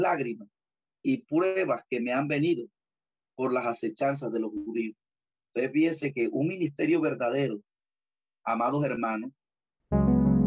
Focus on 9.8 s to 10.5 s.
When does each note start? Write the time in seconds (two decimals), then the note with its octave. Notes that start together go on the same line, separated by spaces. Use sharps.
9.91 C#2 C#3 F#3 G#3
10.07 B3
10.25 C#3 F#3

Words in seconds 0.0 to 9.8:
lágrimas y pruebas que me han venido por las acechanzas de los judíos. Entonces fíjense que un ministerio verdadero, amados hermanos,